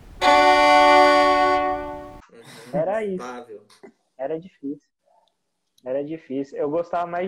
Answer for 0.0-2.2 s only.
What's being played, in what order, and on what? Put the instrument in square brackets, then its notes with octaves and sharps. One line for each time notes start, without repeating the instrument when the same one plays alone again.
[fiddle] D4 [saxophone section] F#4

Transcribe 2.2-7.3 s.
Uhum. Era isso. Era difícil. Era difícil. Eu gostava mais